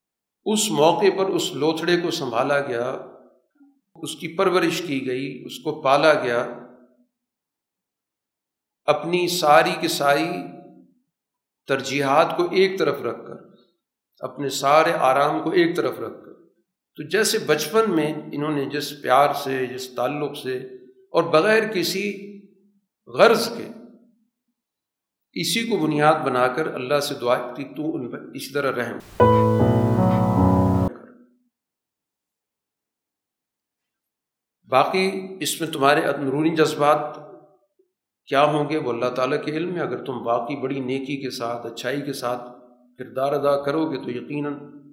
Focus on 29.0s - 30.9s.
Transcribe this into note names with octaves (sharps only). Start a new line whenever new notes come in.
A2 B4
B1
F#3
F#2